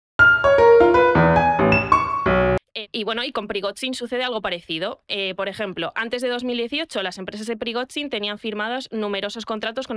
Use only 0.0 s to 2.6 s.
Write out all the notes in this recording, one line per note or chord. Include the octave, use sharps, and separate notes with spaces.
F6
C#5
A#4
F4
B4
E2
G#5
A1
E7
C#6
B1